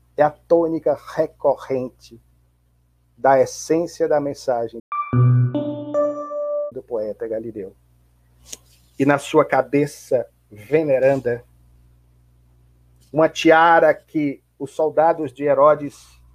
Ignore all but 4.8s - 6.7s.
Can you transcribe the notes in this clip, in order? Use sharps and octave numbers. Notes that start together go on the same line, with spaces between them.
D6
B2
D4
D5